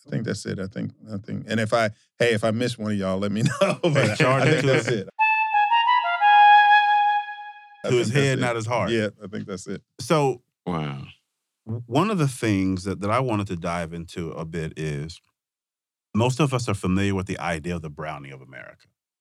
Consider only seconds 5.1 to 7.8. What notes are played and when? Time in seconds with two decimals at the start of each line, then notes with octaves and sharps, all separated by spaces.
5.19 A5
5.52 G#5
5.70 A#5
5.86 B5
6.04 F5
6.20 G#5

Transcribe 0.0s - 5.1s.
I think that's it. I think. I think. And if I, hey, if I miss one of y'all, let me know. But Hey, charge I think to that's his- it.